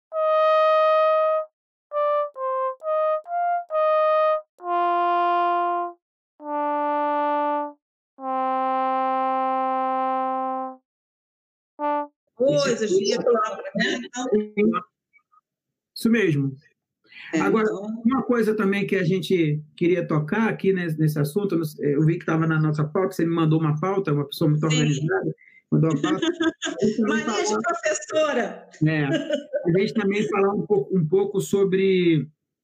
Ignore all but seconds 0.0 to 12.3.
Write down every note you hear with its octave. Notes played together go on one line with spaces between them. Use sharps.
D#5
D5
C5
D#5
F5
D#5
F4
D4
C4
D4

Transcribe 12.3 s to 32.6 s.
coisas, dinheiro, né? Então, Isso mesmo. É, Agora, então... uma coisa também que a gente queria tocar aqui nesse, nesse assunto, eu vi que estava na nossa pauta, você me mandou uma pauta, uma pessoa muito Sim. organizada. Mania de professora! É, a gente também falar um pouco, um pouco sobre